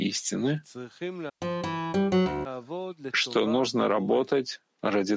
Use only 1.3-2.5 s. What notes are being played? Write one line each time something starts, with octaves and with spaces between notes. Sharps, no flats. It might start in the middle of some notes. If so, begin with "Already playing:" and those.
F3
E3
G3
F#3
D2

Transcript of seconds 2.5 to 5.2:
что нужно работать ради